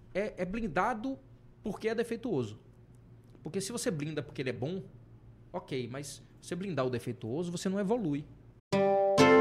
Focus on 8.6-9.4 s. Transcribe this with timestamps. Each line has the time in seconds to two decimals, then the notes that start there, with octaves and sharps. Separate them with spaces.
8.72 G3
9.18 C4 F4 A4 C5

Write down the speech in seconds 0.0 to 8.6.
É, é, blindado porque é defeituoso. Porque se você blinda porque ele é bom, ok, mas você blindar o defeituoso, você não evolui.